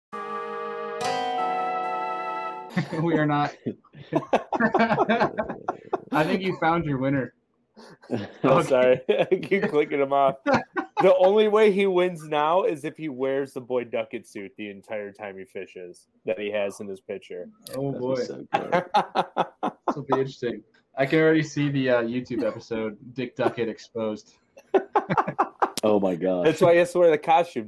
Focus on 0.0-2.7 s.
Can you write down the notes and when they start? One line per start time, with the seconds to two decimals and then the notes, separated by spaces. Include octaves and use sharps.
0.13 D#3 G#3 D6
1.01 B3 C4 F#5
1.38 F#3 E4 E5 A5
1.84 A5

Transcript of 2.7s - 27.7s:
we are not. I think you found your winner. Oh, sorry, I keep clicking him off. The only way he wins now is if he wears the Boy Duckett suit the entire time he fishes that he has in his picture. Oh That'd boy, be so good. this will be interesting. I can already see the uh, YouTube episode Dick Duckett exposed. Oh my god. That's why he has to wear the costume.